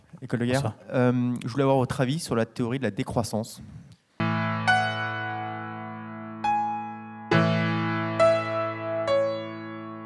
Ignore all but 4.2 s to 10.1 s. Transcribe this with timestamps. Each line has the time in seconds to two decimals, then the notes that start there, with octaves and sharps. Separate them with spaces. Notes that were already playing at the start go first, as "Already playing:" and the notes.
Already playing: A2 E3
4.68 F#5
6.44 G#5
7.31 A2 E3
8.20 E5
9.07 C#5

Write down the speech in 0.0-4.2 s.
École de guerre. Euh, je voulais avoir votre avis sur la théorie de la décroissance.